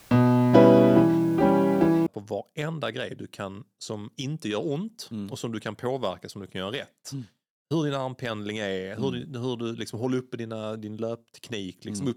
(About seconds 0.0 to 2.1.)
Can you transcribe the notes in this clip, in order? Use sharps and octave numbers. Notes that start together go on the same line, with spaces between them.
B2
G3 C#4 E4 B4
E3
G3 C#4 G4
E3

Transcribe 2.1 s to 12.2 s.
på varenda grej du kan som inte gör ont Mm. och som du kan påverka, som du kan göra rätt. Hur din armpendling är, hur, Mm. du, hur du liksom håller uppe dina, din löpteknik, liksom Mm.